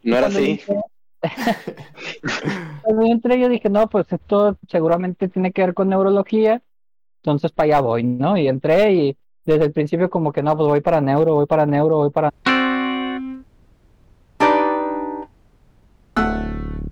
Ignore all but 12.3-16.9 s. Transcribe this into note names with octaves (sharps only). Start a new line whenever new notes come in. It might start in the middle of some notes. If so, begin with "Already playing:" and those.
C4 F#4 C5 D5 E6 E7
D4 D#4 G4 B4 D5
D1 A3 F#5 E6